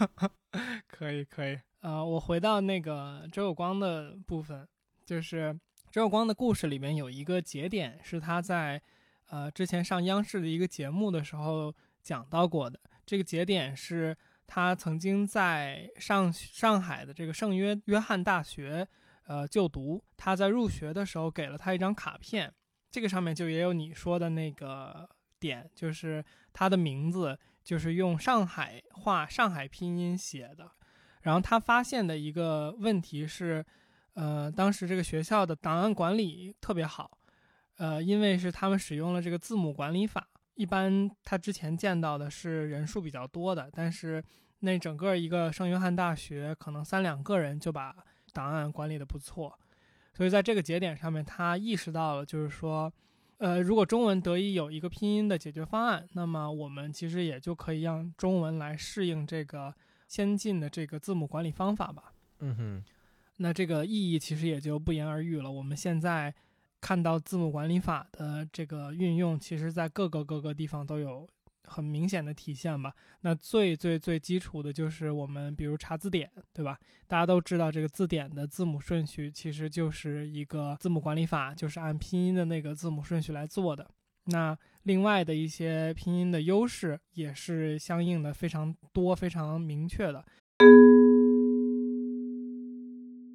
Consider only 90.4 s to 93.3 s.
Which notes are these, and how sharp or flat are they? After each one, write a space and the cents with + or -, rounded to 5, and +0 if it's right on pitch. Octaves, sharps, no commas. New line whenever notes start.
B3 +0 G#4 +0